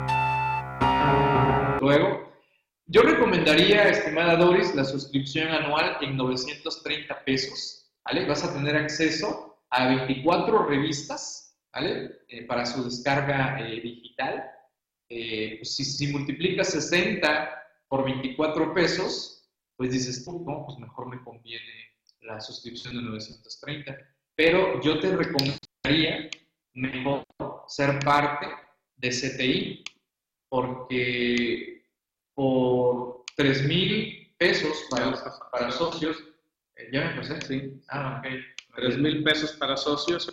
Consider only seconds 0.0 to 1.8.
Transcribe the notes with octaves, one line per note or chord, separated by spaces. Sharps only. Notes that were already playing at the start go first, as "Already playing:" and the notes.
Already playing: C2 C3
A5
C2 C3 A#5
D3
C#2 C#3
C2 C3
C#3
C2 C3
C#3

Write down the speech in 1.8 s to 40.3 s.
luego. Yo recomendaría, estimada Doris, la suscripción anual en 930 pesos ¿vale? Vas a tener acceso a 24 revistas, ¿vale? Eh, para su descarga eh, digital. Eh, pues si, si, multiplicas 60 por 24 pesos, pues dices tú, no, pues mejor me conviene la suscripción de 930. Pero yo te recomendaría mejor ser parte de CTI, porque por 3 mil pesos para, para socios eh, ya me empecé, sí. Ah, ok. 3 mil pesos para socios,